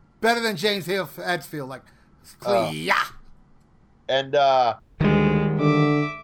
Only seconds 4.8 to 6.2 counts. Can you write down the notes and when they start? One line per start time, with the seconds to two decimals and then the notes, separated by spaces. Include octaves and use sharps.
5.01 D2 D#3 G3 G#3
5.59 D3 E5 D6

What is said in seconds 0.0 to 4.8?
better than James Hill Hetfield, like clear. Uh, and uh,